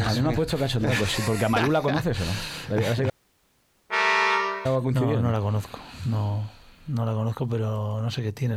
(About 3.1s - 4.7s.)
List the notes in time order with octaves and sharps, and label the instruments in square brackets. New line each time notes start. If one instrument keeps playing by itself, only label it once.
[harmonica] G3 [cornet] A3 [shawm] A#4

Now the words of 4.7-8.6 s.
No, no la conozco. No, no la conozco, pero no sé qué tiene.